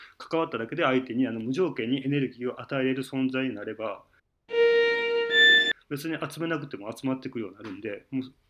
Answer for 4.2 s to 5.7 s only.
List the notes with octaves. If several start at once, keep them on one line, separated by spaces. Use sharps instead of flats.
A#4
A6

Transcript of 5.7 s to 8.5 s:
別に集めなくても集まってくるようになるんでもう